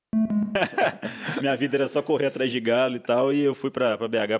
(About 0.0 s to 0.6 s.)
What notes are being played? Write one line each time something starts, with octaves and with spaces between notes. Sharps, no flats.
A3
G#3